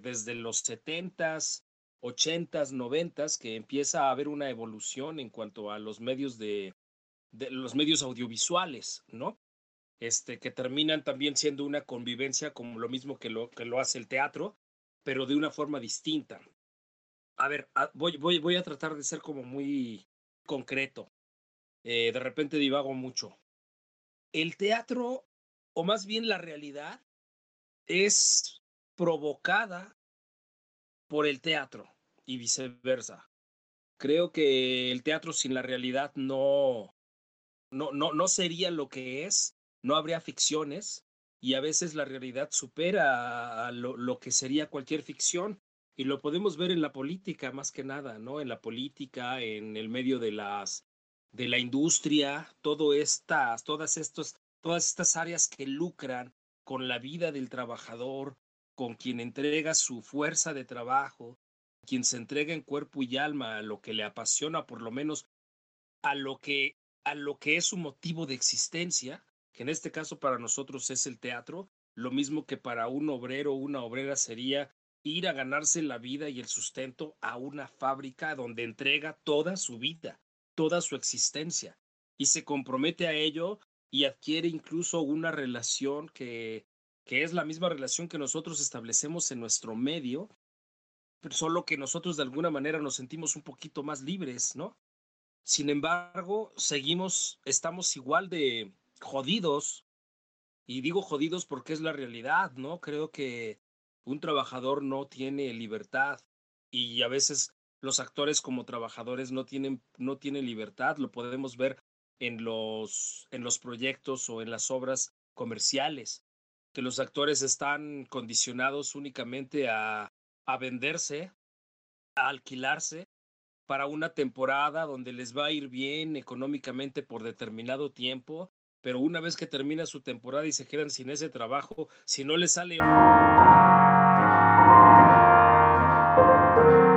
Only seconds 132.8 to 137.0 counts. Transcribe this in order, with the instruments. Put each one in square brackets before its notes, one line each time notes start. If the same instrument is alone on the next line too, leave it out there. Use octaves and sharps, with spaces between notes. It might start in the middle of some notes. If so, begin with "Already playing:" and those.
Already playing: [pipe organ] F2 D#3 A#3 D#4 A#4
[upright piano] A#5
[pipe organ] C#3 F#3 A#3 [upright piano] A#5
[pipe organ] G#2 F3 A#3 C#4 F#4
[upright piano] A#5
C6
A#5
[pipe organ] F2 D#3 A#3 F4 A#4
F2 D#3 A#3
[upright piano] C5
[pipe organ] D#3 F#3 C4 [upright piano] A#4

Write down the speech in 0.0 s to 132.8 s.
desde los setentas, ochentas, noventas, que empieza a haber una evolución en cuanto a los medios de, de los medios audiovisuales, ¿no? este, que terminan también siendo una convivencia como lo mismo que lo, que lo hace el teatro, pero de una forma distinta. A ver, voy, voy, voy a tratar de ser como muy concreto. Eh, de repente divago mucho. El teatro, o más bien la realidad, es provocada por el teatro y viceversa. Creo que el teatro sin la realidad no, no, no, no sería lo que es no habría ficciones y a veces la realidad supera a lo, lo, que sería cualquier ficción y lo podemos ver en la política más que nada, ¿no? En la política, en el medio de las de la industria, todo estas, todas estos, todas estas áreas que lucran con la vida del trabajador, con quien entrega su fuerza de trabajo, quien se entrega en cuerpo y alma a lo que le apasiona, por lo menos a lo que a lo que es su motivo de existencia, que en este caso para nosotros es el teatro, lo mismo que para un obrero o una obrera sería ir a ganarse la vida y el sustento a una fábrica donde entrega toda su vida, toda su existencia, y se compromete a ello y adquiere incluso una relación que, que es la misma relación que nosotros establecemos en nuestro medio, pero solo que nosotros de alguna manera nos sentimos un poquito más libres, ¿no? Sin embargo, seguimos, estamos igual de, jodidos, y digo jodidos porque es la realidad, ¿no? Creo que un trabajador no tiene libertad. Y a veces los actores como trabajadores no tienen, no tienen libertad, lo podemos ver en los, en los proyectos o en las obras comerciales, que los actores están condicionados únicamente a, a venderse, a alquilarse para una temporada donde les va a ir bien económicamente por determinado tiempo pero una vez que termina su temporada y se quedan sin ese trabajo, si no les sale